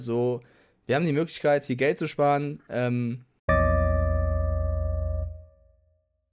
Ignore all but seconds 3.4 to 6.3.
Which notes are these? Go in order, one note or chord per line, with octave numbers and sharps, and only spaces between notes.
A#1 E2 C#5 D#5 D6 A6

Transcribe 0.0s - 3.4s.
So, wir haben die Möglichkeit, viel Geld zu sparen, ähm,